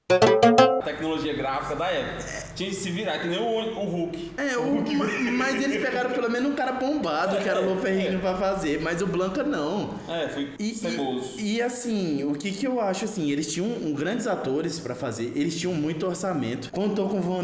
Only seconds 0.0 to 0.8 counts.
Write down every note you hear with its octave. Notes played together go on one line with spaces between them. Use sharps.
F#3
A3
G3
A#3
C4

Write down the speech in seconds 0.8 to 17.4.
tecnologia gráfica da época. Tinha que se virar, que nem o, o Hulk. É, o, mas eles pegaram pelo menos um cara bombado, que era o Loferrino pra fazer, mas o Blanca não. É, foi E, ceboso. e, e, assim, o que que eu acho assim, eles tinham um, grandes atores pra fazer, eles tinham muito orçamento. Contou com o Van